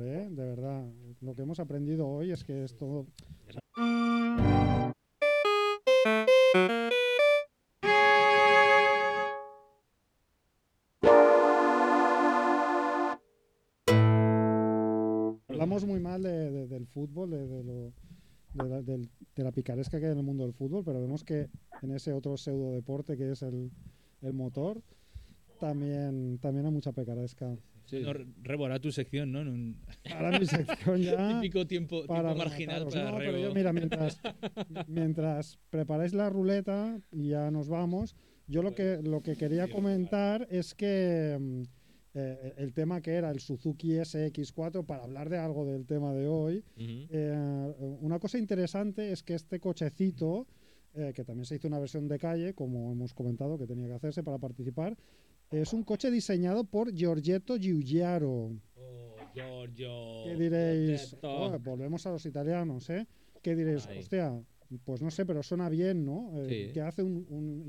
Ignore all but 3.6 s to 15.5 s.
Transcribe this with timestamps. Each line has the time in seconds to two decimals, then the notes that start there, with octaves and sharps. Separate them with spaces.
3.78 A#3 D6
4.38 G1 B2 D3 F#3 G5
5.22 D5
5.44 G#4
5.87 C5
6.05 A3
6.28 C5
6.54 F#3
6.69 A#3
6.91 B4
7.19 D5
7.85 G#4 C#5
11.04 B3 D4 F4 G#4 A#4 D5
13.88 A2 B4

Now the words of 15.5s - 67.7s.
Hablamos muy mal de- de- del fútbol, de, de lo, de, la, de la picaresca que hay en el mundo del fútbol, pero vemos que en ese otro pseudo deporte que es el, el motor, también, también hay mucha picaresca. Sí. No, tu sección, ¿no? Un Ahora mi sección ya... típico tiempo, tiempo para marginal remataros. para No, pero yo, mira, mientras, mientras preparáis la ruleta y ya nos vamos, yo lo que, lo que quería comentar es que mm, eh, el tema que era el Suzuki SX4, para hablar de algo del tema de hoy, eh, una cosa interesante es que este cochecito, eh, que también se hizo una versión de calle, como hemos comentado, que tenía que hacerse para participar, es un coche diseñado por Giorgetto Giugiaro. Oh, Giorgio. ¿Qué diréis? Oh, volvemos a los italianos, ¿eh? ¿Qué diréis? Hostia, pues no sé, pero suena bien, ¿no? Eh, Sí. ¿Qué hace un, un